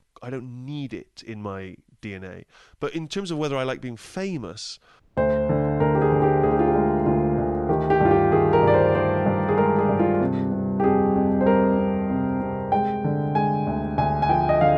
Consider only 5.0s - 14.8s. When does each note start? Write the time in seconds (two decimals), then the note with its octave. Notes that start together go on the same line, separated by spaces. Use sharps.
5.17 D2 C5
5.49 D3
5.80 D2 A#4
5.95 G4
6.02 G#4
6.12 D3
6.22 G4
6.43 D2 G#4
6.51 G4
6.59 F4
6.68 G4
6.75 G#3
7.06 D2 F4
7.38 D2
7.69 D#3 G4
7.90 G4
8.01 G2 F4
8.11 G4
8.32 D#3 G#4
8.53 A#4
8.63 G2 D5
8.74 C5
8.95 D#3 C5
9.26 G2
9.48 G#4
9.58 G#3 A#4
9.79 G#4
9.89 G2
9.99 F4
10.21 C3
10.52 C3
10.80 G4
10.84 F2 G#4
11.15 F2
11.41 C5
11.46 G3 A#4
11.78 F2
12.10 C3
12.41 C3
12.72 G#3 G5
13.04 D3
13.35 G#3 G#5
13.67 D2
13.98 D2 G#5
14.22 G#5
14.29 F3 G5
14.49 D#5
14.61 D3 F5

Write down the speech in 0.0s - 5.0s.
I don't need it in my DNA. But in terms of whether I like being famous,